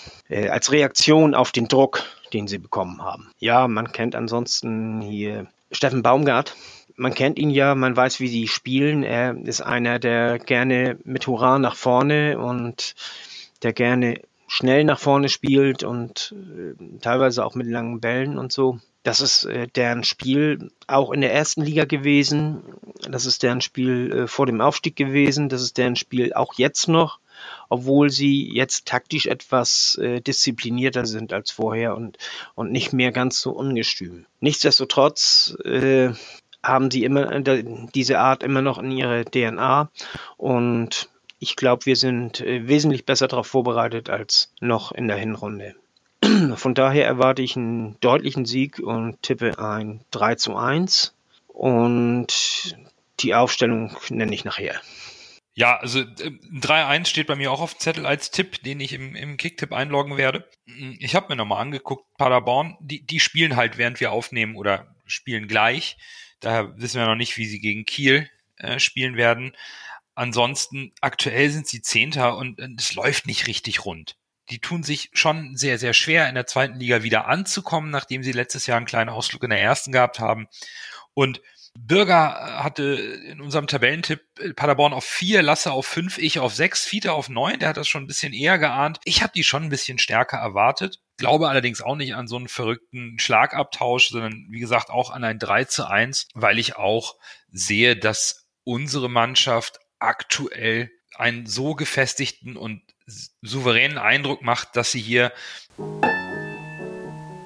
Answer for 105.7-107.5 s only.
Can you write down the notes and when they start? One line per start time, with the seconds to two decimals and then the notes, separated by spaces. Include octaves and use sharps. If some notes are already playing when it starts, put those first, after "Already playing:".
105.78 D#3 G#3 D#4 F#4
106.03 F#2 A5
106.28 D#3 G#3 D#4 F#4
106.54 D#3
106.79 F#3 A3 D#4 F#4
107.04 D#3
107.29 F#3